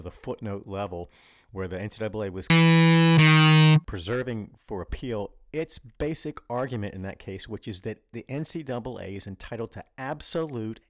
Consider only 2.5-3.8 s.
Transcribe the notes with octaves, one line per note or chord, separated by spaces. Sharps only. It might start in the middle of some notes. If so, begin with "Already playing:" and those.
Already playing: E3
D#3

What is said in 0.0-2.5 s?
the footnote level where the NCAA was